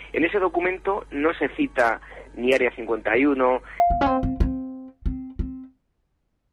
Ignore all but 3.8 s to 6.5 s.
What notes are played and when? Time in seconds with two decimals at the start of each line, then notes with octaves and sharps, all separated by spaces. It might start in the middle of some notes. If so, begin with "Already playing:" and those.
Already playing: F5
3.90 B3
4.01 C#4
4.06 C4
4.23 C4
4.40 C4
5.06 C4
5.39 C4